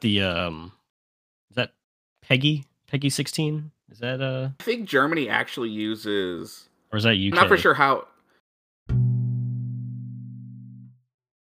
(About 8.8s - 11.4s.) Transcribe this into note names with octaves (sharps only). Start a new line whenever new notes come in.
B2 G3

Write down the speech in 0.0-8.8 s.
The um, is that PEGI? PEGI sixteen? Is that uh? I think Germany actually uses. Or is that UK? I'm not for sure how.